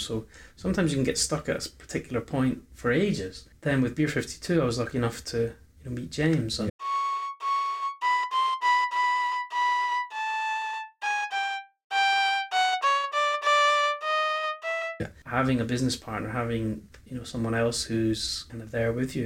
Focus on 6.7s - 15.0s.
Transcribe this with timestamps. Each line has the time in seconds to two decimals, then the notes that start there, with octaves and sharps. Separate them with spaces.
6.83 C#6
7.43 C#6
8.03 B5
8.32 C6
8.63 B5
8.93 B5
9.53 B5
10.13 A5
11.03 G#5
11.32 G5
11.93 G5
12.53 F#5
12.83 C#5
13.14 D5
13.43 D5
14.04 D#5
14.63 E5